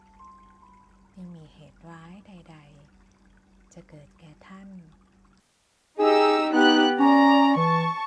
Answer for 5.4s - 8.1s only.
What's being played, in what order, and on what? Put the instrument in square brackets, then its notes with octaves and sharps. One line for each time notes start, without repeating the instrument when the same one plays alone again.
[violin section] D#4 G4 E6 [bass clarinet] G#4
[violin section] B3 G4 F#6 [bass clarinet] D#4
[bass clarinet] C#4 [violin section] D5 A#5
[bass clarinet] E3 [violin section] A5 C#6